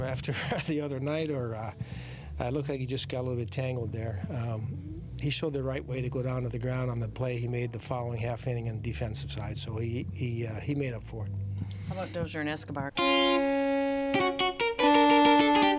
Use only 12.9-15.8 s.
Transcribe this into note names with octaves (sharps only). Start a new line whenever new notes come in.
C#4 F4
G4
F#4
F#4
A#4
D4 B4
A#4
A#4
A#4
A4
G#4
G4